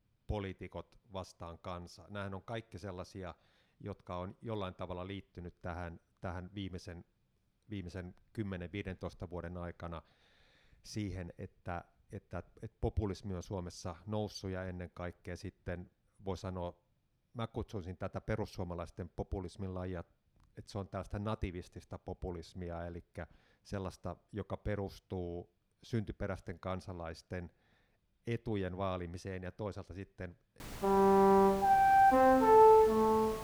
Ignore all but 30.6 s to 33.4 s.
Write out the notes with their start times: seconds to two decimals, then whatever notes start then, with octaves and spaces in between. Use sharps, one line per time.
30.83 G3
31.62 G5
32.11 C4
32.42 A4
32.88 A3